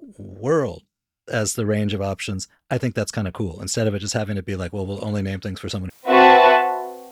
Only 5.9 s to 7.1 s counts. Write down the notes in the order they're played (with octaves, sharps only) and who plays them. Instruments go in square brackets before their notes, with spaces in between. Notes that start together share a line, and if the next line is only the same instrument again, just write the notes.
[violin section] C4 F#4 B4 E5 A5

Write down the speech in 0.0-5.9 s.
world as the range of options, I think that's kind of cool. Instead of it just having to be like, well, we'll only name things for someone